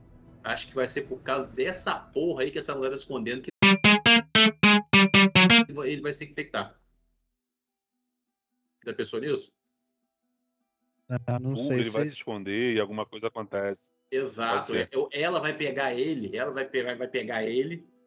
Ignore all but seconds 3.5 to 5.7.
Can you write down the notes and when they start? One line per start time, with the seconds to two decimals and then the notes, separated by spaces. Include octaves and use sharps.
3.63 G3
3.85 G#3
4.06 A#3
4.36 A3
4.64 G#3
4.94 G3
5.15 G3
5.36 F#3
5.50 A#3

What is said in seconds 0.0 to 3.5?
Acho que vai ser por causa dessa porra aí que essa mulher tá escondendo que